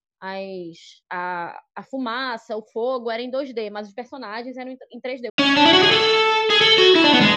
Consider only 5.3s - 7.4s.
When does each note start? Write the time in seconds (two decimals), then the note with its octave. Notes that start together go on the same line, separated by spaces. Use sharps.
5.39 C#4
5.56 D4
5.65 E4
5.73 F#4
5.83 G#4
5.91 A4
6.50 G#4
6.61 A4
6.78 F#4
6.95 E4
7.04 D4
7.13 B3
7.21 G#3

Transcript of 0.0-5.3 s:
as, a, a fumaça, o fogo era em 2D, mas os personagens eram em em 3D.